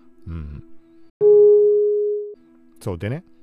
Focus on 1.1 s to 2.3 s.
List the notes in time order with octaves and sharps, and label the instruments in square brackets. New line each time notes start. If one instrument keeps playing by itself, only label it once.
[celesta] G#4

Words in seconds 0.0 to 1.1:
うん。